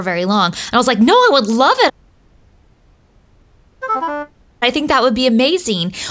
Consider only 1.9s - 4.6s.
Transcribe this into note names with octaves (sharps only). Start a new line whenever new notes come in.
C5
A4
C4
E4
D4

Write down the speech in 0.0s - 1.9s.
very long. And I was like, No, I would love it.